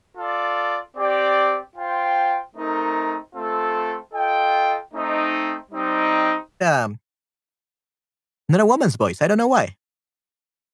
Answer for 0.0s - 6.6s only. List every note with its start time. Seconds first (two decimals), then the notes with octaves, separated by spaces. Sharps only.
0.16 F4 A4 D5
0.95 C4 G4 D5 G5
1.74 F4 C5 G5
2.54 A3 C4 D#4 A#4
3.33 A3 C4 F4 A4
4.12 F4 A4 D#5 G5
4.93 A3 C4 D#4
5.71 G3 C4 D#4